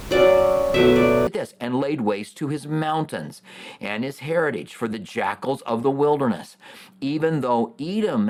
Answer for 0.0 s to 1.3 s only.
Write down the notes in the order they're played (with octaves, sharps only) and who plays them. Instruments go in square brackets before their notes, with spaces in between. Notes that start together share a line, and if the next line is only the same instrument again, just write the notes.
[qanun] F#3 C#4 D5
B2 F#3 A3 E5
D5